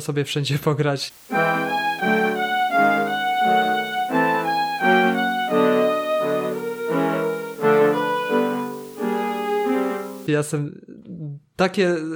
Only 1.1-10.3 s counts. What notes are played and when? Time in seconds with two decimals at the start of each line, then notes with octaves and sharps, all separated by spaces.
1.32 E3 G#3 C4 G5
1.67 G#5
2.01 D3 F#3 A3 G5
2.37 F#5
2.71 D#3 G#3 C#4 F5
3.07 F#5
3.41 D#3 F#3 A3
4.10 E3 A3 C4 A5
4.46 G#5
4.80 F#3 A#3 C#4 G5
5.15 F#5
5.50 D3 F#3 B3 D4 D#5
6.20 D3 F#3 B3
6.55 A#4
6.89 E3 G#3 C#4
7.59 D3 F3 A3 D4 A4
7.94 B4
8.28 D3 G3 B3
8.98 G3 A#3 D4 G#4
9.68 G3 C4